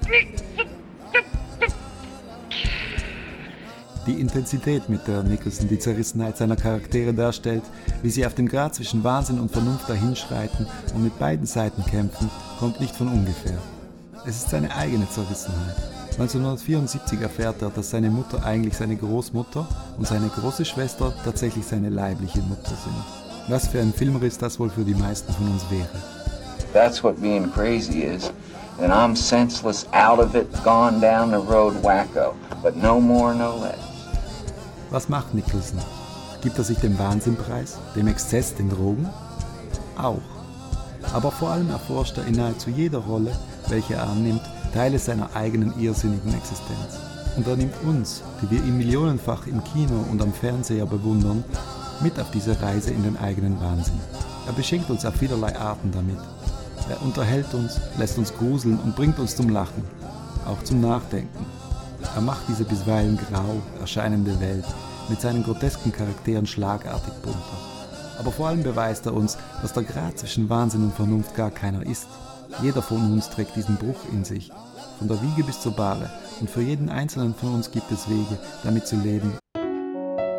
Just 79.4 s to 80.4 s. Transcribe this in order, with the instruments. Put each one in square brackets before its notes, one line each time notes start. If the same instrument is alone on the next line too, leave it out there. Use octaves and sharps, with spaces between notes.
[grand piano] E4
[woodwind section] C#4 [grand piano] F#4
[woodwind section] F#3
[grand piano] E5